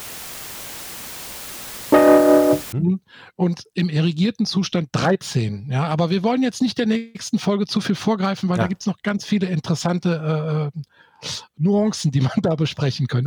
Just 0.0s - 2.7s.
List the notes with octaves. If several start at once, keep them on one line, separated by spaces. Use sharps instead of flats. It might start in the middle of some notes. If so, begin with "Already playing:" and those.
D4 F#4 B4 D5 D#5 G#5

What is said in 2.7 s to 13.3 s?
mhm. Und im irrigierten Zustand 13. Ja, aber wir wollen jetzt nicht der nächsten Folge zu viel vorgreifen, weil da gibt's noch ganz viele interessante äh, Nuancen, die man da besprechen können.